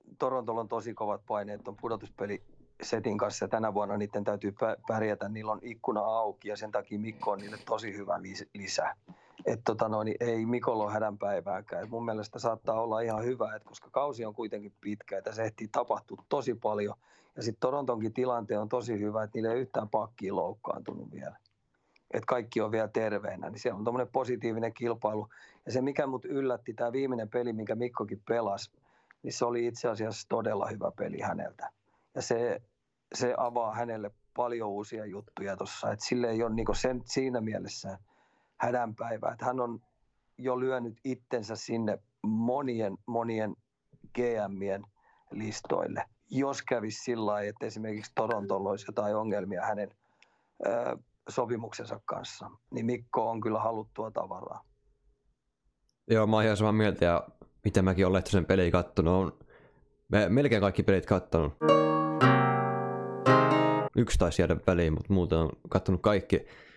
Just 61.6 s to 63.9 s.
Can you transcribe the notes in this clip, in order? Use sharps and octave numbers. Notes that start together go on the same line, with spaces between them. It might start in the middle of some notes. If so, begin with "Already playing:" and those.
Already playing: D#3 A#3
C#5
C3 F#3 A#3
C3 D#3 G#3 C5
D#4